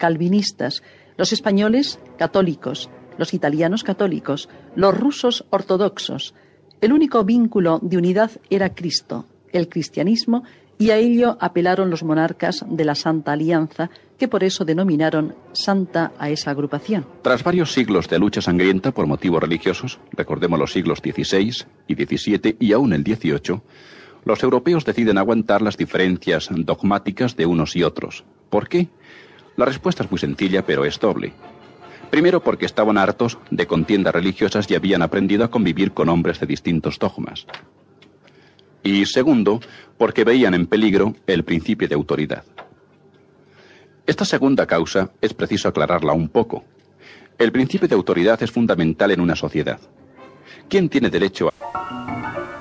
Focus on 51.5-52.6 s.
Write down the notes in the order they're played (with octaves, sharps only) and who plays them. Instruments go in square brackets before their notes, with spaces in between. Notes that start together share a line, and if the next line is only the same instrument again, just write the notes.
[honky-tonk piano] D5 F5 A5 A#5
F#5 A#5 C#6 E6 F6
B2 F7
A#1 D#2 B2 F5 A5 C#7
A5 A#5 D#6 F6 F#6 G#6
D4 F4 D5 E5